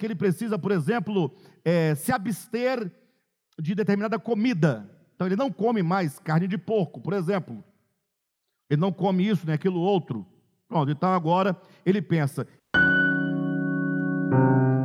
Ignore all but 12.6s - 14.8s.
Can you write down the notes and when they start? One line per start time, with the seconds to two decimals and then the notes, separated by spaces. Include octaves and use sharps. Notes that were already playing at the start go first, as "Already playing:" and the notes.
12.74 D#3 F#3 C#4 F#6
14.31 C3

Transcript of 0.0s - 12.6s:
ele precisa, por exemplo, é, se abster de determinada comida. Então ele não come mais carne de porco, por exemplo. Ele não come isso nem aquilo outro. Pronto, então agora ele pensa: